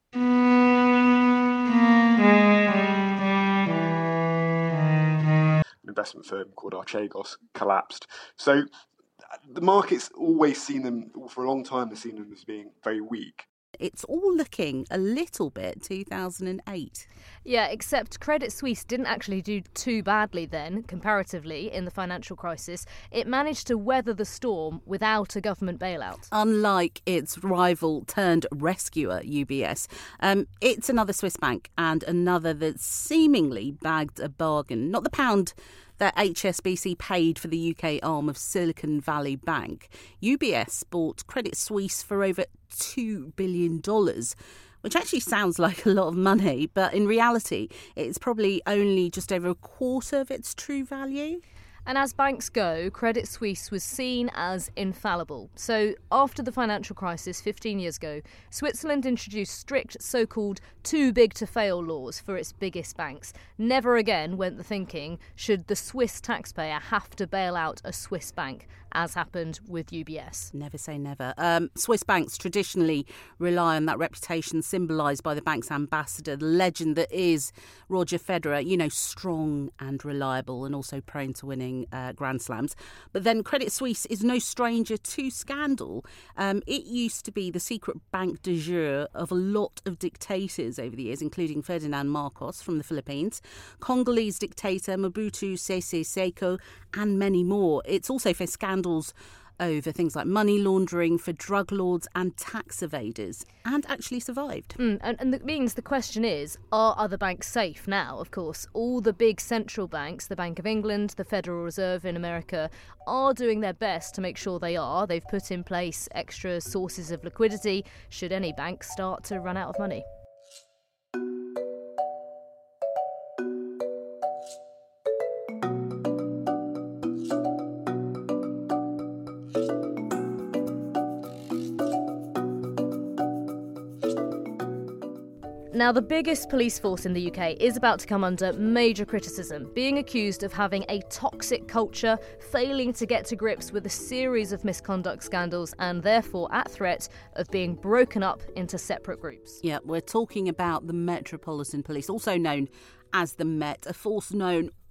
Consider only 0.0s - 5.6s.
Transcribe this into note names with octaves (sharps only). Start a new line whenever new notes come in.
B3
A#3
G#3
G3
G3
E3
D#3
D#3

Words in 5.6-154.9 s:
an investment firm called Archegos, collapsed. So the market's always seen them, for a long time, has seen them as being very weak it's all looking a little bit 2008. Yeah, except Credit Suisse didn't actually do too badly then, comparatively, in the financial crisis. It managed to weather the storm without a government bailout. Unlike its rival turned rescuer, UBS, um, it's another Swiss bank and another that seemingly bagged a bargain. Not the pound that HSBC paid for the UK arm of Silicon Valley Bank. UBS bought Credit Suisse for over $2 billion which actually sounds like a lot of money, but in reality, it's probably only just over a quarter of its true value. And as banks go, Credit Suisse was seen as infallible. So, after the financial crisis 15 years ago, Switzerland introduced strict so called too big to fail laws for its biggest banks. Never again went the thinking should the Swiss taxpayer have to bail out a Swiss bank, as happened with UBS. Never say never. Um, Swiss banks traditionally rely on that reputation symbolised by the bank's ambassador, the legend that is Roger Federer, you know, strong and reliable and also prone to winning winning uh, Grand Slams. But then Credit Suisse is no stranger to scandal. Um, it used to be the secret bank de jure of a lot of dictators over the years, including Ferdinand Marcos from the Philippines, Congolese dictator Mobutu Sese Seko, and many more. It's also faced scandals over things like money laundering for drug lords and tax evaders and actually survived. Mm, and, and that means the question is are other banks safe now? Of course, all the big central banks, the Bank of England, the Federal Reserve in America, are doing their best to make sure they are. They've put in place extra sources of liquidity should any bank start to run out of money. Now, the biggest police force in the UK is about to come under major criticism, being accused of having a toxic culture, failing to get to grips with a series of misconduct scandals, and therefore at threat of being broken up into separate groups. Yeah, we're talking about the Metropolitan Police, also known as the Met, a force known